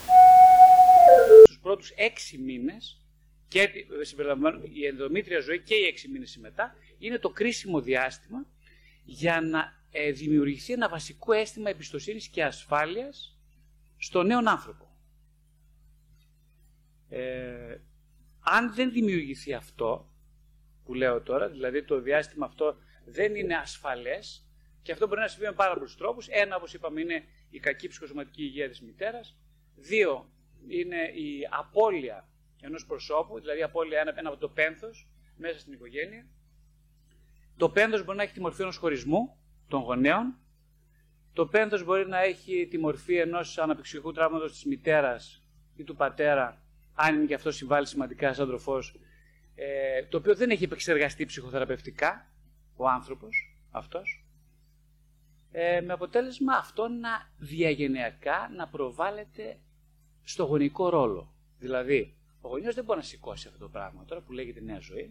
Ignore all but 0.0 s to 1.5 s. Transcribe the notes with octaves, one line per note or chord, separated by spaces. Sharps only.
F#5
F#5
F5
C5
A#4
A4